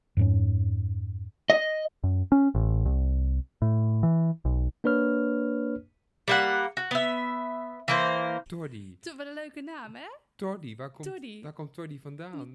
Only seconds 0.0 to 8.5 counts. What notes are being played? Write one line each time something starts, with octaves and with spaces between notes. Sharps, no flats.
F2 G#2 C#4
D#5
F#2
C#4
A1
C2
A2
E3
B1
A#3 D4 B4 C#5 F6
G3 A#3 F#5
F#4
B3 E5
E3 A#3 C5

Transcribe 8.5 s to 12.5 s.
toddy. To- Wat een leuke naam, hè? Toddy, waar komt, Toddy. Waar komt toddy vandaan?